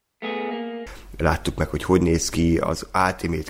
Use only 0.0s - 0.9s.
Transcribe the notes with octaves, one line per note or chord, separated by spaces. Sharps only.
A3 B3 G#4
A#3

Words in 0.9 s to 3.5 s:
láttuk meg, hogy hogy néz ki az Ultimate